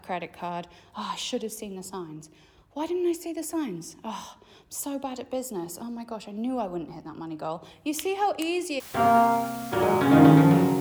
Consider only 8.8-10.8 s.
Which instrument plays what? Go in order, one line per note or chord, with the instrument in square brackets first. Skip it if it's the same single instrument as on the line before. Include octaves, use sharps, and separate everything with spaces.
[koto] C3 C4 [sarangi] A#3
[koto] A#2 A#3 [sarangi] F#3
[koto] G#3
C#3 C#4
[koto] D#3 D#4 [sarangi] F3
[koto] C#3 C#4
F3
F#3